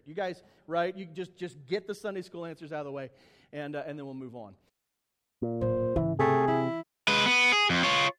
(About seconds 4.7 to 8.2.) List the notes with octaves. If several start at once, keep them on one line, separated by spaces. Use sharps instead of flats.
A#2
D1 A2 C5
G#2 C#3 E3
C3 A3 G#4
E3 E4
G#3 B4
B3
G#4
F2
F4 C#5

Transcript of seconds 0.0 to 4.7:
You guys, right? You just just get the Sunday school answers out of the way, and uh, and then we'll move on.